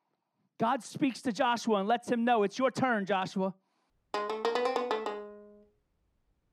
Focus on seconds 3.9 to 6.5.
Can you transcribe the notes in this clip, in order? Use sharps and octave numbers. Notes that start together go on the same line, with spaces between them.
G#3
A3
A#3
B3
C4
B3
A3
G#3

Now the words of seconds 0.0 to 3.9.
God speaks to Joshua and lets him know it's your turn, Joshua.